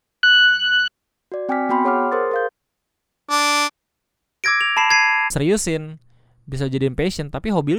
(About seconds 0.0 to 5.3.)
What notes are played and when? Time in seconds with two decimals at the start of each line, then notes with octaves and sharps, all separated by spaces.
0.23 F#6
1.32 F#4 D5
1.49 C4 G5 G#5 D6 F6 B6
1.69 B3 F#4 G5 B5 C6
1.84 G#4 C#5 F#5 D6 F6
2.12 G#4 A#4 C5 C6 D#6 A6
2.31 A#4 F5 G6
3.30 D4
4.44 D6 E6 G#6 A#6 D7
4.61 F7
4.77 A5 B5 C7 E7
4.91 G#6 C7 D#7